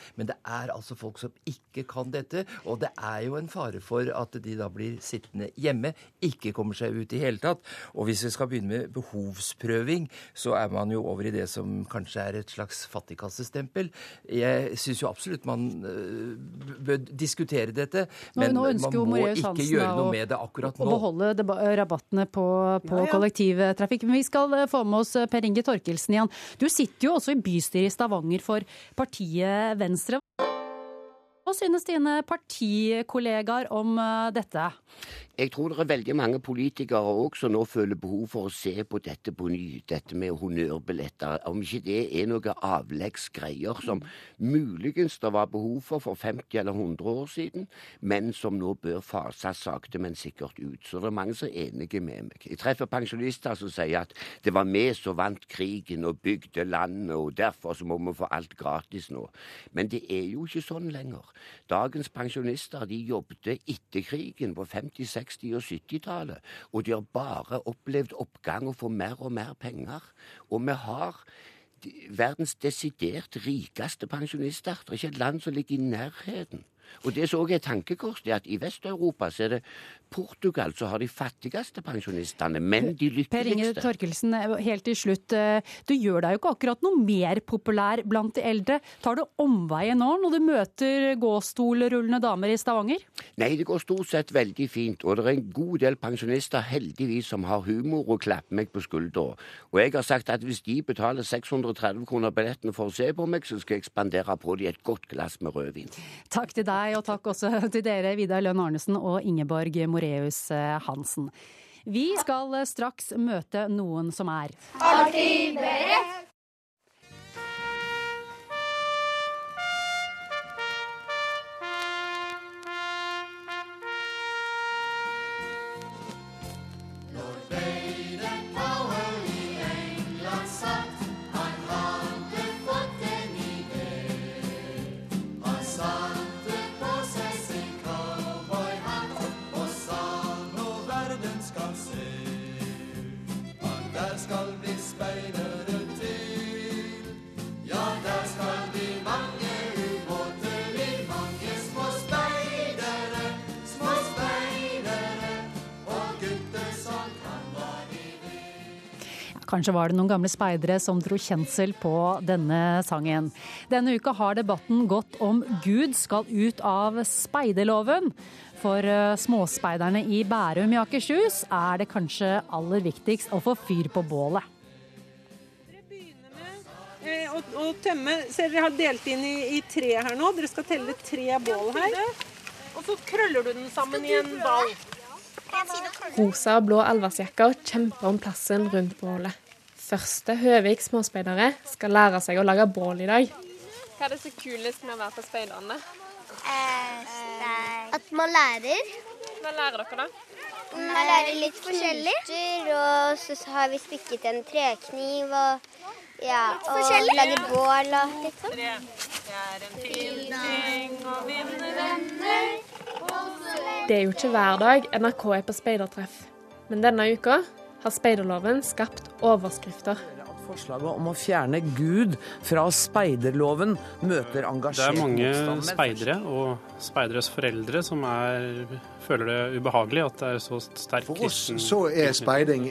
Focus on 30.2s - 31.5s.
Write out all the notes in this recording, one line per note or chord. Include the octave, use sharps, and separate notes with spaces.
C4 A4 D5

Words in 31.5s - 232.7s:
Hva synes dine partikollegaer om eh, dette? Jeg tror det er veldig mange politikere òg som nå føler behov for å se på dette på ny, dette med honnørbilletter. Om ikke det er noe avleggsgreier som muligens det var behov for for 50 eller 100 år siden, men som nå bør fases sakte, men sikkert ut. Så det er mange som er enige med meg. Jeg treffer pensjonister som sier at det var vi som vant krigen og bygde landet, og derfor så må vi få alt gratis nå. Men det er jo ikke sånn lenger. Dagens pensjonister de jobbet etter krigen på 50-60 60- og 70-tallet, og de har bare opplevd oppgang og får mer og mer penger. Og vi har verdens desidert rikeste pensjonister. Det er ikke et land som ligger i nærheten. Og det som òg er tankekors, er at i Vest-Europa så er det Portugal så har de fattigste pensjonistene, men de lykkeligste. Per Inge Torkelsen, helt til slutt. eh, Du gjør deg jo ikke akkurat noe mer populær blant de eldre. Tar du omveien nå når du møter gåstolrullende damer i Stavanger? Nei, det går stort sett veldig fint, og det er en god del pensjonister heldigvis som har humor og klapper meg på skuldra. Og jeg har sagt at hvis de betaler 630 kroner billetten for å se på meg, så skal jeg spandere på dem et godt glass med rødvin. Takk til deg, og takk også til dere, Vidar Lønn Arnesen og Ingeborg Moreus Hansen. Vi skal straks møte noen som er Artig beredt. Kanskje var det noen gamle speidere som dro kjensel på denne sangen. Denne uka har debatten gått om Gud skal ut av speiderloven. For eh, småspeiderne i Bærum i Akershus er det kanskje aller viktigst å få fyr på bålet. Dere begynner med å tømme Ser dere har delt inn i, i tre her nå. Dere skal telle tre bål her. Og så krøller du den sammen i en ball. Rosa og blå allværsjakker kjemper om plassen rundt bålet. Første Høvik småspeidere skal lære seg å lage bål i dag. Hva er det så kulest med å være på speiderne? At man lærer. Hva lærer dere, da? Man lærer litt forskjellig. Og så har vi spikket en trekniv og ja, og lager bål og litt sånn. Det er en fin ting å vinne venner. Det er jo ikke hver dag NRK er på speidertreff, men denne uka har speiderloven skapt overskrifter. Forslaget om å fjerne Gud fra speiderloven møter Det er mange speidere og speideres foreldre som er, føler det ubehagelig at det er så sterk kristen For oss kristen så er speiding